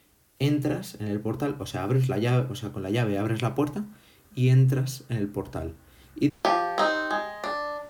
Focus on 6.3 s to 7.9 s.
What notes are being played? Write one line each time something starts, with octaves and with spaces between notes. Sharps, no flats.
F3 G4
C4 D#4
G#3
D4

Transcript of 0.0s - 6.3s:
Entras en el portal, o sea, abres la llave, o sea, con la llave abres la puerta y entras en el portal. Y